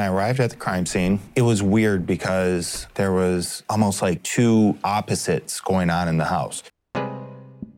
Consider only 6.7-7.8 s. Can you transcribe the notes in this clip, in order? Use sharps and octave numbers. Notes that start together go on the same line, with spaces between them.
C3 G3 G#3 G#4 B4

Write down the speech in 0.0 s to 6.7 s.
I arrived at the crime scene, it was weird because there was almost like two opposites going on in the house.